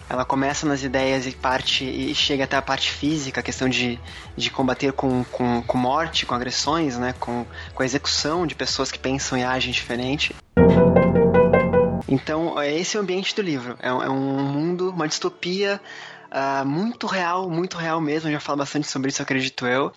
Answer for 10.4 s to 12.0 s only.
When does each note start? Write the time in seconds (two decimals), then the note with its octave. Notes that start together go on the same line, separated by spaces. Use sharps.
10.57 F#1 F2 C3 A#4
10.77 B4
10.96 C5
11.15 A#4
11.34 B4
11.53 C5
11.73 B4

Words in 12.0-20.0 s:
Então, é esse o ambiente do livro. É, é um mundo, uma distopia Uh, muito real, muito real mesmo. Eu já falo bastante sobre isso, acredito eu.